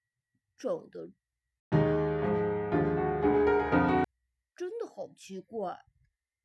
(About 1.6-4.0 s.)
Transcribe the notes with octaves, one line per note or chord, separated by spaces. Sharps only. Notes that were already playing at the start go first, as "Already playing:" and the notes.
D#2 D#3 G#3 D#4
G#2 F3 G#3
D#2 D3 F3 G#3 F4
F#4
D2 D3 G#3 G#4
G#4
A#4
G#4
F2 D3 F3 A#4
F#4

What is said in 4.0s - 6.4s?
真的好奇怪，